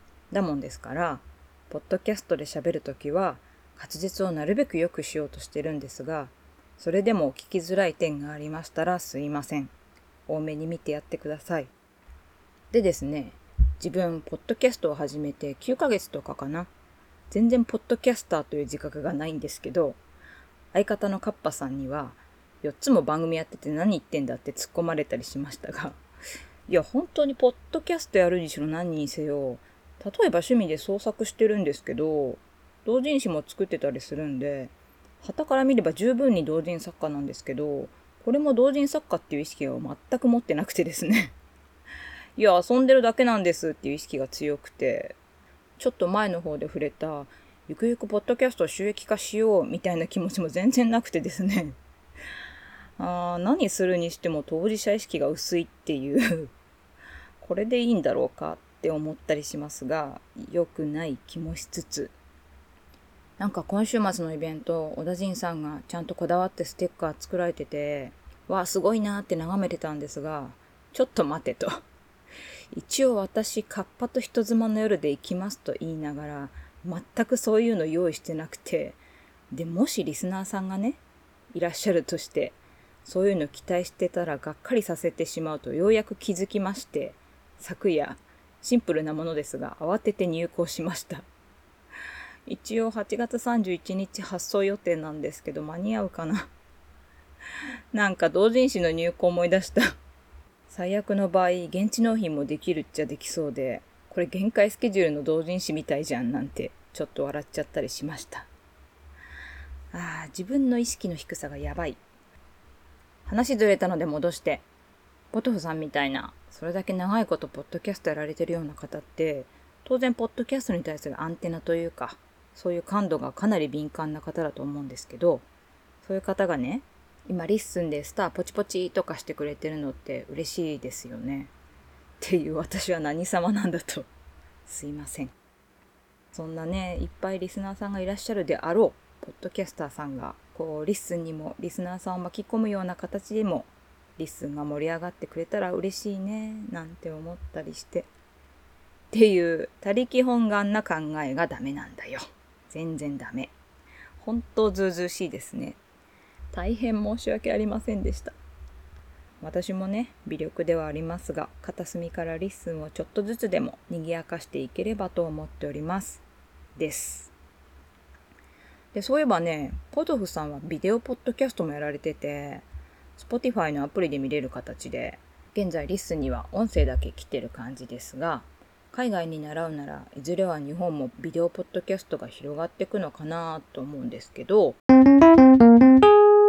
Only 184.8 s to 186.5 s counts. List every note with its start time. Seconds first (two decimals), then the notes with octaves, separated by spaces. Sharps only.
184.89 C4
185.06 C#4
185.22 E4
185.38 C4
185.60 A#3
185.81 C4
186.03 G#4